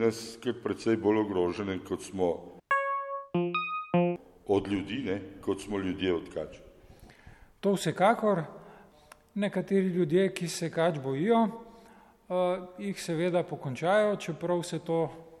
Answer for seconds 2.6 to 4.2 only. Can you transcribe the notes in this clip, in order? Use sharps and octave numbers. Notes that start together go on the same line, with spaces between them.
C#5
F3
D#6
F3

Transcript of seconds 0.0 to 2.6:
nas kar precej bolj ogrožene, kot smo